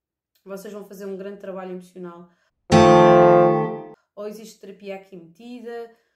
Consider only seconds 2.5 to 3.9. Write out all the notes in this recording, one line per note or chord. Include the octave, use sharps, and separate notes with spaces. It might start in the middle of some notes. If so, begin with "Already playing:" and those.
D#3 F3 A3 G4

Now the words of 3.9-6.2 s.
Ou existe terapia aqui metida,